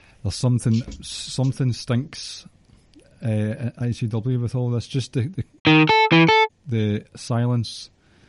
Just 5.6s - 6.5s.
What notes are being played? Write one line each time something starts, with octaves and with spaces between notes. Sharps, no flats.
D#3
A4
E3
A4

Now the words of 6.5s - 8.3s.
the silence.